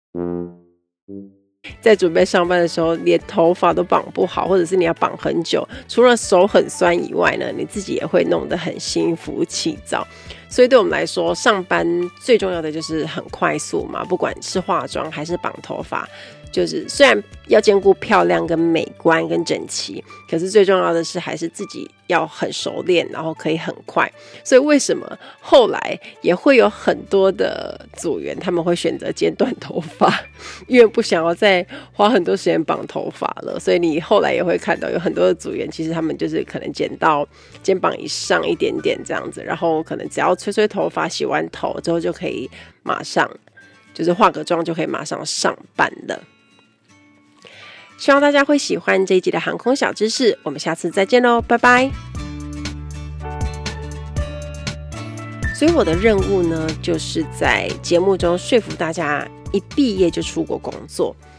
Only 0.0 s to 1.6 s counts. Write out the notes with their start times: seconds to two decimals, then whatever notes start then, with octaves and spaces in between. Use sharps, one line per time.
0.14 F2
1.09 G2